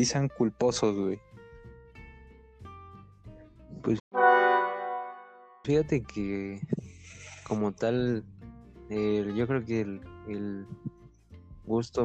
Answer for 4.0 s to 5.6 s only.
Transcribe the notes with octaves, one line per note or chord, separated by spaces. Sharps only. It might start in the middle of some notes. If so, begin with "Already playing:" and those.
G3 B3 F#4 B4 F#5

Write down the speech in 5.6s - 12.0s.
fíjate que como tal, el- yo creo que el, el gusto